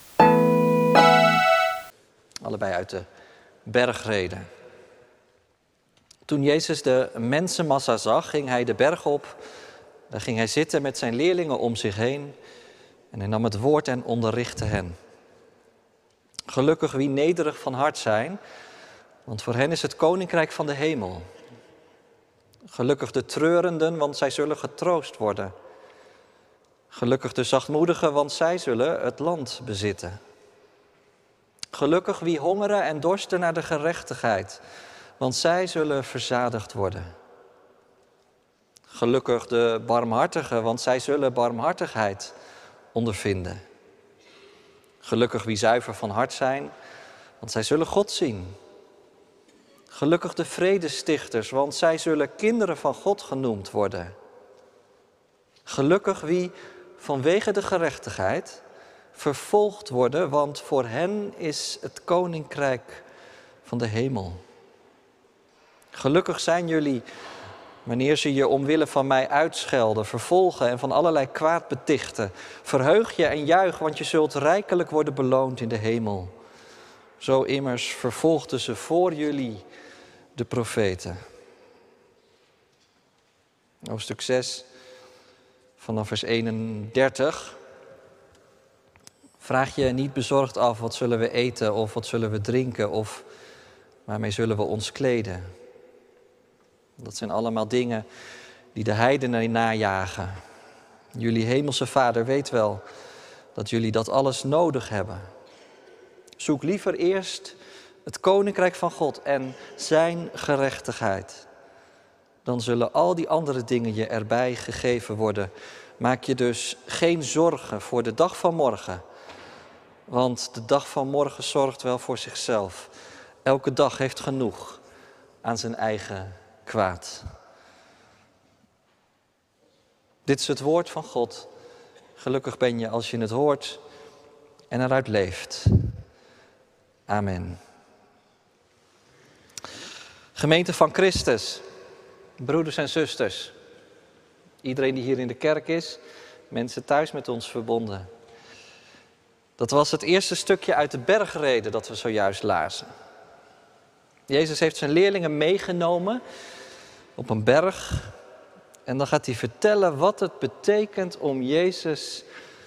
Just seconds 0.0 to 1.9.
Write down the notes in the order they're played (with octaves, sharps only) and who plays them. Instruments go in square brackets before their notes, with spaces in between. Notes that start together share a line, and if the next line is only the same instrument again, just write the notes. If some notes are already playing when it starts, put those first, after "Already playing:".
[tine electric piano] E3 A3 B3 [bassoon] B4 [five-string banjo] A5
[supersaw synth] E5 F#5 E6 [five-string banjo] G#5 B5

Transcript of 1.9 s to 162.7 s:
Allebei uit de bergreden. Toen Jezus de mensenmassa zag, ging hij de berg op. Daar ging hij zitten met zijn leerlingen om zich heen. En hij nam het woord en onderrichtte hen. Gelukkig wie nederig van hart zijn, want voor hen is het koninkrijk van de hemel. Gelukkig de treurenden, want zij zullen getroost worden. Gelukkig de zachtmoedigen, want zij zullen het land bezitten. Gelukkig wie hongeren en dorsten naar de gerechtigheid, want zij zullen verzadigd worden. Gelukkig de barmhartigen, want zij zullen barmhartigheid ondervinden. Gelukkig wie zuiver van hart zijn, want zij zullen God zien. Gelukkig de vredestichters, want zij zullen kinderen van God genoemd worden. Gelukkig wie vanwege de gerechtigheid vervolgd worden, want voor hen is het koninkrijk van de hemel. Gelukkig zijn jullie wanneer ze je omwille van mij uitschelden, vervolgen en van allerlei kwaad betichten. Verheug je en juich, want je zult rijkelijk worden beloond in de hemel. Zo immers vervolgden ze voor jullie de profeten. Hoofdstuk 6, vanaf vers 31. Vraag je niet bezorgd af wat zullen we eten of wat zullen we drinken of waarmee zullen we ons kleden. Dat zijn allemaal dingen die de heidenen najagen. Jullie hemelse vader weet wel dat jullie dat alles nodig hebben. Zoek liever eerst het koninkrijk van God en zijn gerechtigheid. Dan zullen al die andere dingen je erbij gegeven worden. Maak je dus geen zorgen voor de dag van morgen. Want de dag van morgen zorgt wel voor zichzelf. Elke dag heeft genoeg aan zijn eigen kwaad. Dit is het woord van God. Gelukkig ben je als je het hoort en eruit leeft. Amen. Gemeente van Christus, broeders en zusters, iedereen die hier in de kerk is, mensen thuis met ons verbonden. Dat was het eerste stukje uit de bergreden dat we zojuist lazen. Jezus heeft zijn leerlingen meegenomen op een berg. En dan gaat hij vertellen wat het betekent om Jezus